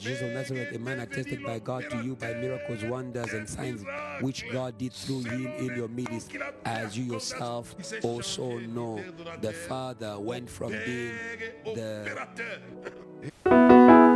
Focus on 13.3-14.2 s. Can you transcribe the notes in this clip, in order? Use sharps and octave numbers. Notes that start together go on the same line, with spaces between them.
F#4
B3 E4
B3 F#4
E4 G#4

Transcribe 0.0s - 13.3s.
Jesus of Nazareth, a man attested by God to you by miracles, wonders, and signs which God did through him in your midst, as you yourself also know. The Father went from being the